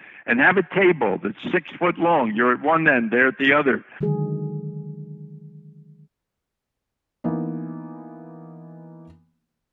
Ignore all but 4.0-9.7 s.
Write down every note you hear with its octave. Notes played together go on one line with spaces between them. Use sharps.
D3 D#3 F#3 G#3 G#4
E3 A#3 B3 D#4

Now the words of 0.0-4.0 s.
and have a table that's six foot long. You're at one end, they're at the other.